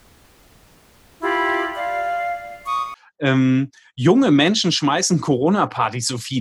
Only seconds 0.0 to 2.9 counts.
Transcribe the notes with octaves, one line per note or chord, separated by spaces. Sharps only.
E4 F4 G4 B5
D5 F5
C#6 D#6